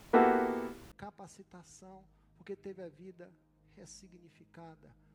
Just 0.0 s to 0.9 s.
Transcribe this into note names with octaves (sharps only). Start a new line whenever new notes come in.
A#3 B3 E4 F#4 G4 A4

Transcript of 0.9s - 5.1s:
capacitação, porque teve a vida ressignificada,